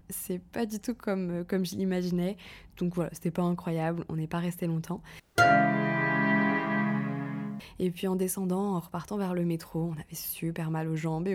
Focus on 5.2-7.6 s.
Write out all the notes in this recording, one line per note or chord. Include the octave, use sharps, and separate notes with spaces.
C#3 E3 G#3 E4 G4 F5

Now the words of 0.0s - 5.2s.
C'est pas du tout comme, comme je l'imaginais. Donc voilà, c'était pas incroyable, on n'est pas resté longtemps.